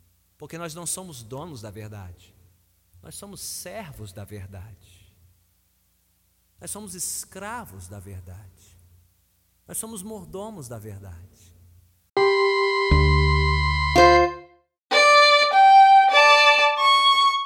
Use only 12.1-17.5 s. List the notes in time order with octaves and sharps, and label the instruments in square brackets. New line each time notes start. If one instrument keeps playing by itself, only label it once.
[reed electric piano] G4 [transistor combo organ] B5 C6
[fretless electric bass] D2
[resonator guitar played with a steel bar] F4 C5
[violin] D5
G5
D5 A5
C#6